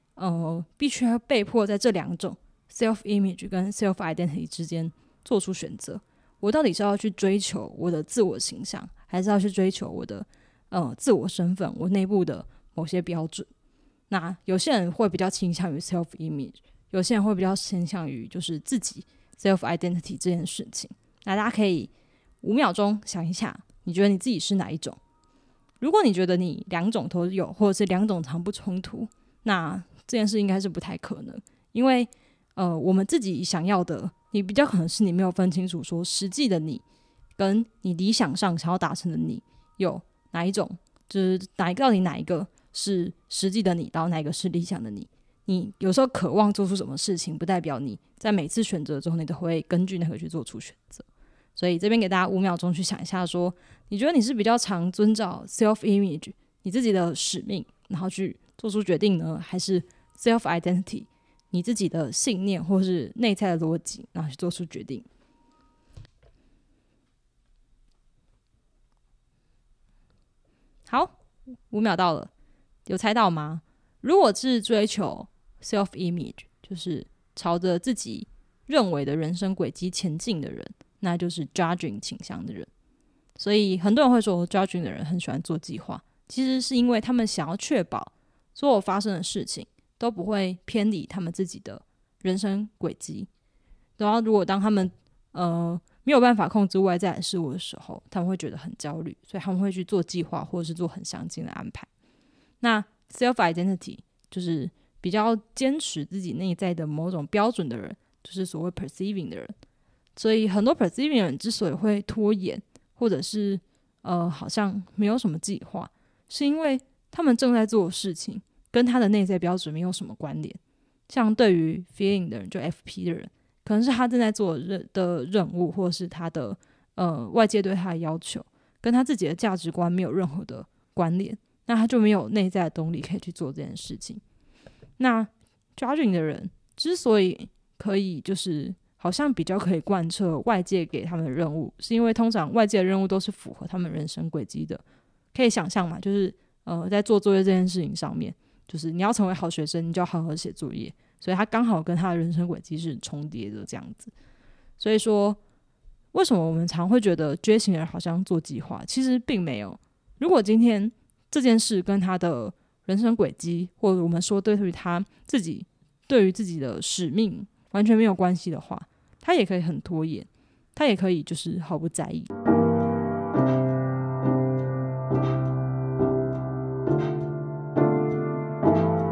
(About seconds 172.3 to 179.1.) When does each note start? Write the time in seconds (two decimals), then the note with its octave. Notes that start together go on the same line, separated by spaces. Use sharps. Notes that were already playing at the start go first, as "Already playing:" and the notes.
Already playing: G2 A#3
172.46 G2 E3 A#3
173.34 C3 G3 D4
174.23 C3 G3 D4
175.10 C2 C3 G3 D4 G4
175.99 C2 C3 G3 D4 G4
176.87 D3 A3 D4 F4
177.76 D3 A3 D4 F4
178.63 G2 E3 A3